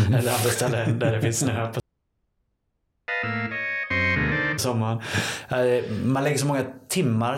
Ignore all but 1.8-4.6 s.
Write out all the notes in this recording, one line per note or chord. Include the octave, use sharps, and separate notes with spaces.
B4 D#5 F5 A5
A2 A#3 F5 E6
C#5 D#5
F#2 C4 C5 D#5 C6 C#6
D2 B2 D3 G#3 A#3 D#5
D3 D#3 A4 C5 D5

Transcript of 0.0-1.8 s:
eller andra ställen där det finns snö på